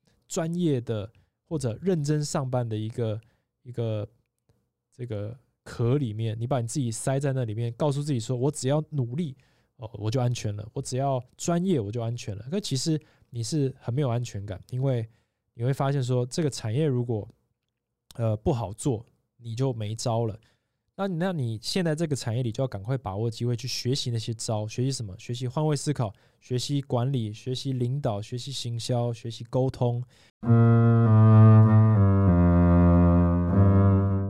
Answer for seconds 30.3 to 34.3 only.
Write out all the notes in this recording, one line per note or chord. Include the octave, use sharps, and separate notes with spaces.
A#2
A2
A2
G2
F2
G2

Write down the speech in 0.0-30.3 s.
专业的或者认真上班的一个一个这个壳里面，你把你自己塞在那里面，告诉自己说我只要努力哦，我就安全了；我只要专业，我就安全了。可其实你是很没有安全感，因为你会发现说这个产业如果呃不好做，你就没招了。那你那你现在这个产业里就要赶快把握机会去学习那些招，学习什么？学习换位思考，学习管理，学习领导，学习行销，学习沟通，